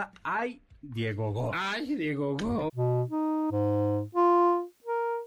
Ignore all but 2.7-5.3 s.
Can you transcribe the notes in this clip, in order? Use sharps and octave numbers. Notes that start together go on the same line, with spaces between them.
B2
D#4
G#2
F4
A#4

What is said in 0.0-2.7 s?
ay Diego Go. Ay, Diego, go.